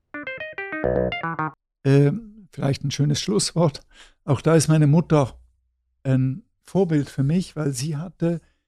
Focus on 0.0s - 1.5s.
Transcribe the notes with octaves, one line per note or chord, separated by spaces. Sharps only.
D4
C5
D#5
G4
D#4
B1
B1
F5
E3
D#3